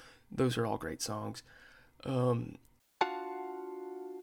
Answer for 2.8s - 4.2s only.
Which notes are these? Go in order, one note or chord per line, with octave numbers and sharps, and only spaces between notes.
D4 F4 F#4 F5 F#5 A5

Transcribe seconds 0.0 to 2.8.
those are all great songs. Um,